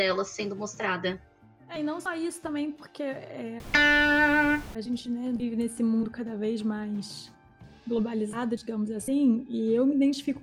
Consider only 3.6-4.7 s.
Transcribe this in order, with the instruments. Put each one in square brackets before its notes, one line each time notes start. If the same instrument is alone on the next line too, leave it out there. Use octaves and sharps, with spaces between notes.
[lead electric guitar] D4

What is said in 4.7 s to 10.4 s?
a gente né, vive nesse mundo cada vez mais globalizado, digamos assim, e eu me identifico